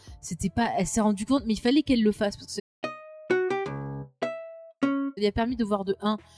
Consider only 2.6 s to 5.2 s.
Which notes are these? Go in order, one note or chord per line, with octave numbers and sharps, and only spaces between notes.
D#5
F#4
G4
C#2
E5
C#4